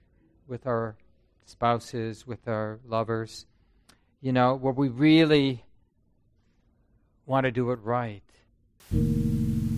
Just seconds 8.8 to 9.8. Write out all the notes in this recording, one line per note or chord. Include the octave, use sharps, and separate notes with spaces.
F1 A2 D#3 A#3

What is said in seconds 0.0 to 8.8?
with our spouses, with our lovers, you know, where we really want to do it right.